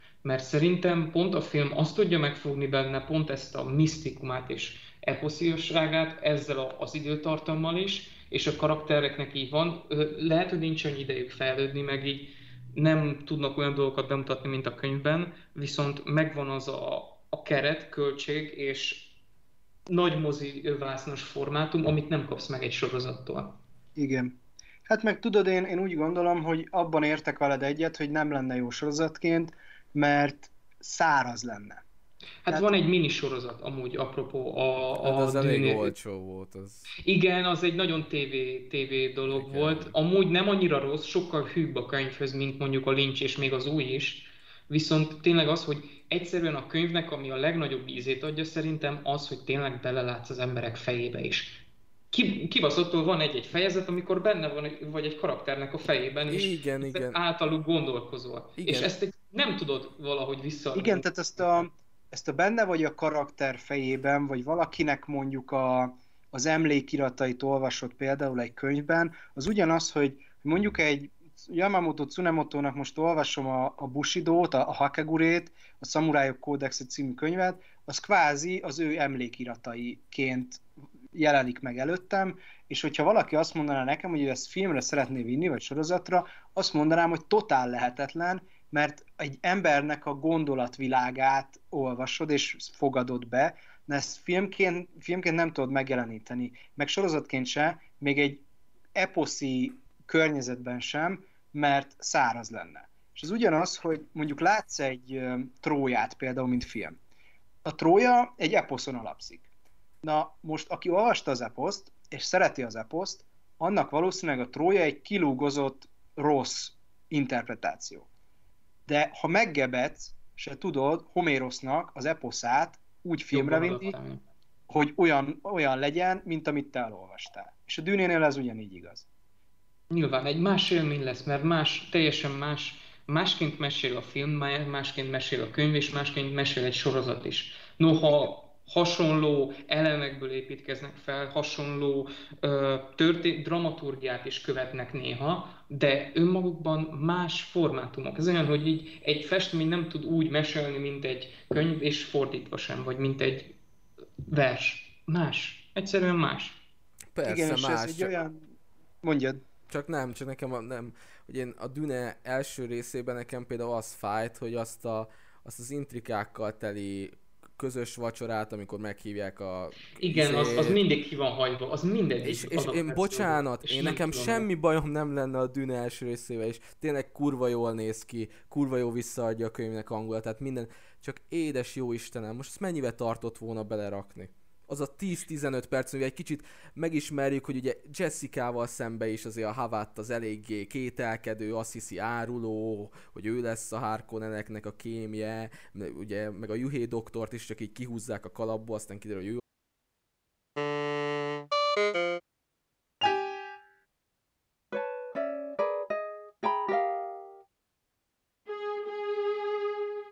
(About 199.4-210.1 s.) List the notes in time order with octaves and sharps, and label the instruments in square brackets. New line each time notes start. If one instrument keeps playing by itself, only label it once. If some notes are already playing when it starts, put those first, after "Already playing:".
[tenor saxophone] D3
D5
G#3
F3
[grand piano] G4 G#5 F7
[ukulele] B4 C#5 A5
C#4 D5 E5
G#4 A#4 B4 D5
G#4 D#5
G#4 G5 A#5 B5
G4 A#4 D#5 F5
[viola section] G#4
G#4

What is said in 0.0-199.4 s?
Mert szerintem pont a film azt tudja megfogni benne, pont ezt a misztikumát és eposziosságát ezzel az időtartammal is, és a karaktereknek így van. Lehet, hogy nincs annyi idejük fejlődni, meg így nem tudnak olyan dolgokat bemutatni, mint a könyvben, viszont megvan az a, a keret, költség és nagy mozi vásznos formátum, amit nem kapsz meg egy sorozattól. Igen. Hát meg tudod, én, én úgy gondolom, hogy abban értek veled egyet, hogy nem lenne jó sorozatként, mert száraz lenne. Hát Tehát- van egy mini sorozat amúgy, apropó a, a Hát az elég Dűnér- olcsó volt. Az... Igen, az egy nagyon TV, TV dolog. Igen. volt. Amúgy nem annyira rossz, sokkal hűbb a könyvhöz, mint mondjuk a Lynch és még az új is. Viszont tényleg az, hogy egyszerűen a könyvnek, ami a legnagyobb ízét adja szerintem, az, hogy tényleg belelátsz az emberek fejébe is. Ki- Kibaszottul van egy-egy fejezet, amikor benne van, vagy egy karakternek a fejében, és Igen, igen. általuk gondolkozol. Igen. És ezt egy- nem tudod valahogy vissza... Igen, tehát ezt a, ezt a benne vagy a karakter fejében, vagy valakinek mondjuk a, az emlékiratait olvasott például egy könyvben, az ugyanaz, hogy mondjuk egy Yamamoto Tsunemoto-nak most olvasom a, a Bushido-t, a, a Hakegurét, a Szamurájok Kódexe című könyvet, az kvázi az ő emlékirataiként jelenik meg előttem, és hogyha valaki azt mondaná nekem, hogy ezt filmre szeretné vinni, vagy sorozatra, azt mondanám, hogy totál lehetetlen, mert egy embernek a gondolatvilágát olvasod és fogadod be, de ezt filmként, filmként nem tudod megjeleníteni, meg sorozatként se, még egy eposzi környezetben sem, mert száraz lenne. És ez ugyanaz, hogy mondjuk látsz egy tróját például, mint film. A trója egy eposzon alapszik. Na, most aki olvasta az eposzt, és szereti az eposzt, annak valószínűleg a trója egy kilúgozott rossz interpretáció. De ha meggebetsz, se tudod Homérosznak az eposzát úgy filmre vinni, hogy olyan, olyan legyen, mint amit te elolvastál. És a dűnénél ez ugyanígy igaz. Nyilván egy más élmény lesz, mert más, teljesen más, másként mesél a film, másként mesél a könyv, és másként mesél egy sorozat is. Noha hasonló elemekből építkeznek fel, hasonló ö, történ- dramaturgiát is követnek néha, de önmagukban más formátumok. Ez olyan, hogy így egy festmény nem tud úgy mesélni, mint egy könyv, és fordítva sem, vagy mint egy vers. Más. Egyszerűen más. Persze, Igen, más. ez egy olyan... Mondjad. Csak nem, csak nekem a, nem. Hogy én a Düne első részében nekem például az fájt, hogy azt, a, azt az intrikákkal teli közös vacsorát, amikor meghívják a... Igen, az, az mindig ki van hagyva, az mindegy. És, és én bocsánat, én nekem semmi bajom nem lenne a Dűne első részével, és tényleg kurva jól néz ki, kurva jó visszaadja a könyvnek hangulatát, minden, csak édes jó Istenem, most ezt mennyivel tartott volna belerakni? Az a 10-15 perc, hogy egy kicsit megismerjük, hogy ugye Jessica-val szembe is azért a Havat az eléggé kételkedő, azt hiszi áruló, hogy ő lesz a Harkonneneknek a kémje, ugye meg a Juhé doktort is csak így kihúzzák a kalapból, aztán kiderül, hogy ő